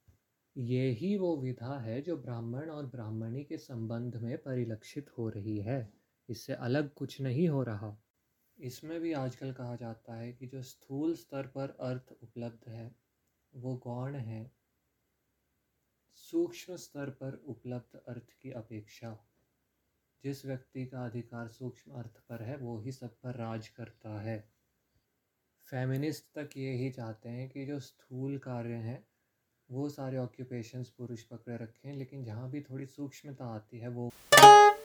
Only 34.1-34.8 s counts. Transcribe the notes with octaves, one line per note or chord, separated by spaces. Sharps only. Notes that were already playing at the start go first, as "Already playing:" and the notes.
D5
D#4
G#4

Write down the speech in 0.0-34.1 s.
ये ही वो विधा है जो ब्राह्मण और ब्राह्मणी के संबंध में परिलक्षित हो रही है। इससे अलग कुछ नहीं हो रहा। इसमें भी आजकल कहा जाता है कि जो स्थूल स्तर पर अर्थ उपलब्ध है, वो गौण है। सूक्ष्म स्तर पर उपलब्ध अर्थ की अपेक्षा। जिस व्यक्ति का अधिकार सूक्ष्म अर्थ पर है, वो ही सब पर राज करता है। फेमिनिस्ट तक ये ही चाहते हैं कि जो स्थूल कार्य हैं वो सारे ऑक्यूपेशंस पुरुष पकड़े रखे हैं, लेकिन जहाँ भी थोड़ी सूक्ष्मता आती है, वो